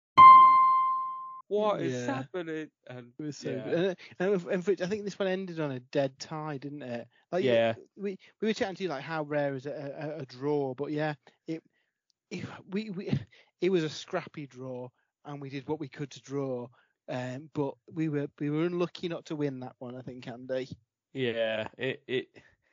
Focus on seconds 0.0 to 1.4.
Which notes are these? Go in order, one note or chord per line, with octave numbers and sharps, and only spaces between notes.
C6